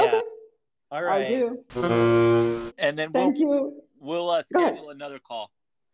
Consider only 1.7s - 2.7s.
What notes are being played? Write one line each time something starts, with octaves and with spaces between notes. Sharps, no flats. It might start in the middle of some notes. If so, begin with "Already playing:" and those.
B2
F3
A#2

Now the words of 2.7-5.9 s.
And then we'll Thank you. we'll uh, schedule another call.